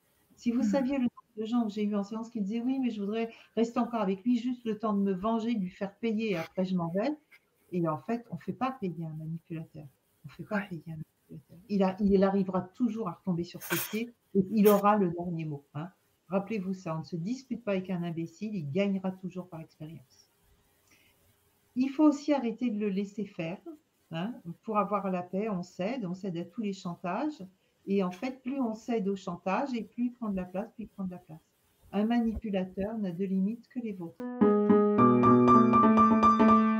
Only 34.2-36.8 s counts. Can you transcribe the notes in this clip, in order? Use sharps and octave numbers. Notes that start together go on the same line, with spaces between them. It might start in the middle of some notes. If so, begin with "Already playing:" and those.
Already playing: B3
G#3
G#3
B2 D6
B2 D6
D6
A3
D6
A3
D6
A3
D6
A3
D6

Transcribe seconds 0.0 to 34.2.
Si vous hmm. saviez le nombre de gens que j'ai eu en séance qui disaient oui, mais je voudrais rester encore avec lui juste le temps de me venger, de lui faire payer et après je m'en vais. Et en fait, on ne fait pas payer un manipulateur. On ne fait pas payer un manipulateur. Il, il, arrivera toujours à retomber sur ses pieds et il aura le dernier mot. Hein. Rappelez-vous ça, on ne se dispute pas avec un imbécile, il gagnera toujours par expérience. Il faut aussi arrêter de le laisser faire. Hein. Pour avoir la paix, on cède, on cède à tous les chantages. Et en fait, plus on cède au chantage, et plus il prend de la place, plus il prend de la place. Un manipulateur n'a de limites que les vôtres.